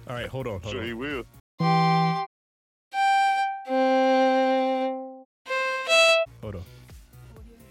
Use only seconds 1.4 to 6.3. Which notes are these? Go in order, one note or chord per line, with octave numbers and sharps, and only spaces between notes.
E3 G4 C6
G5
C4
C5
E5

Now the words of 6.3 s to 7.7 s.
hold on.